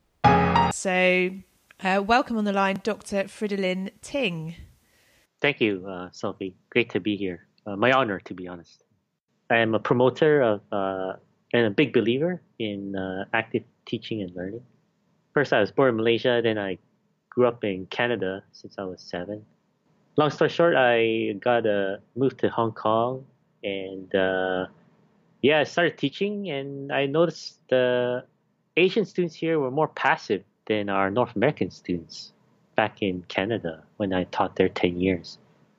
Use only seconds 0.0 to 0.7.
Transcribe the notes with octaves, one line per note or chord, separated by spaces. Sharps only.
F1 F2 C#3 G#5
A#5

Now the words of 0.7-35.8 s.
So, uh, welcome on the line, Dr. Fridolin Ting. Thank you, uh, Sophie. Great to be here. Uh, my honor, to be honest. I am a promoter of uh, and a big believer in uh, active teaching and learning. First, I was born in Malaysia, then I grew up in Canada since I was seven. Long story short, I got uh, moved to Hong Kong, and yeah, I started teaching, and I noticed the Asian students here were more passive than our North American students back in Canada when I taught there ten years.